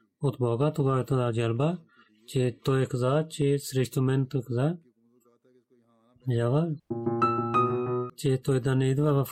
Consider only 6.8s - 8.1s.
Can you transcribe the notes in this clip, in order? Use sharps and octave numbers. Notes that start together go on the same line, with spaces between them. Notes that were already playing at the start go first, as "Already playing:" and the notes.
A#2
A#2
A#2 E6
A#2
B2 D#6
B2
B2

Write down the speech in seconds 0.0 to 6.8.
от Бога, тогава е това джалба, че той каза, че срещу мен той каза, Ява,